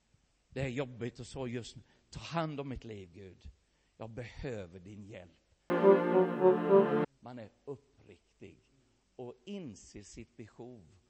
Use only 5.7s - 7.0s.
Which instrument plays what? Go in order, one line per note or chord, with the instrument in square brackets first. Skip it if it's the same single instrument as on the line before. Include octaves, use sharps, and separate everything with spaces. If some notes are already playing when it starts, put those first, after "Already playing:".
Already playing: [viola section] F3 A#3 D4 G4
[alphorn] G3
F#3
[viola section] D3 F3 A3 [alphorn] F#3
[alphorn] G3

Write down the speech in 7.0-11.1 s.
Man är uppriktig och inser sitt behov